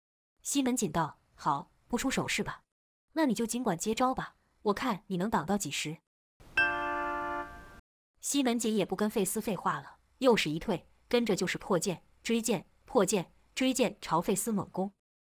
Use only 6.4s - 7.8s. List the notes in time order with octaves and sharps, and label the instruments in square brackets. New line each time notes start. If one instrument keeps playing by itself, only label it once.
[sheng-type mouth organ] D4 F4 [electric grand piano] G6 E7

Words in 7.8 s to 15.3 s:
西门锦也不跟费斯废话了，又是一退，跟着就是破剑、追剑、破剑、追剑，朝费斯猛攻。